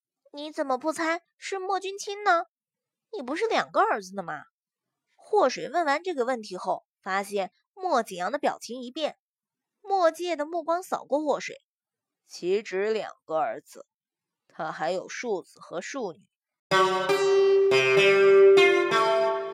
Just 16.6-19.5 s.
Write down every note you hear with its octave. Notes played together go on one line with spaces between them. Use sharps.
F#3
G4
C3
G3
F4
A3